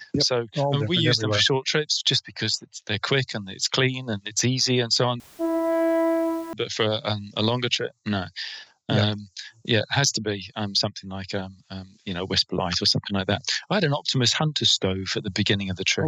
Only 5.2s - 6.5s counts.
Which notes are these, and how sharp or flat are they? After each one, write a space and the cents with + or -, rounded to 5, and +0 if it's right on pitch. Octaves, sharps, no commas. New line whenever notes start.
E4 +0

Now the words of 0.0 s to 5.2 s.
Yep, so and we use them for short trips just because it's, they're quick and it's clean and it's easy and so on.